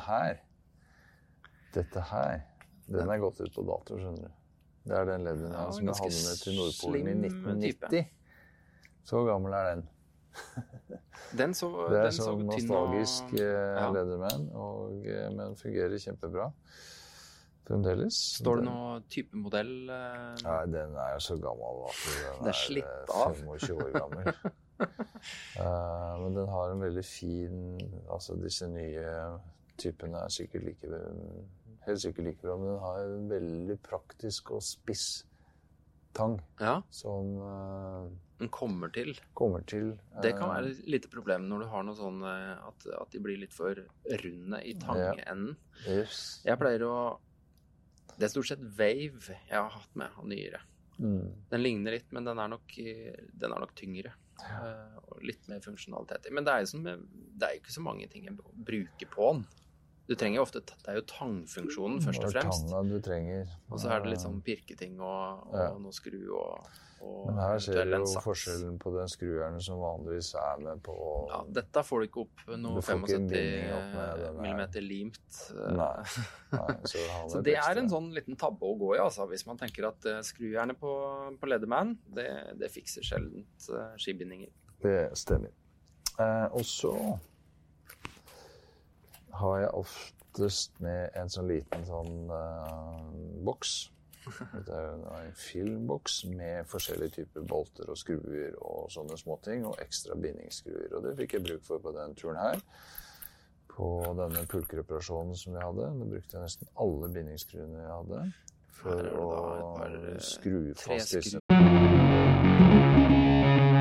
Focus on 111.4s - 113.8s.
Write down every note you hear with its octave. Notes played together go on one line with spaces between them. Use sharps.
F#3
F#2 F3
F#1
C#3
F#1
F#1
F#2
C#2 F#3
G#3
C#3
C#2 C#4
C#2 C#4
C#2
C#3
C#3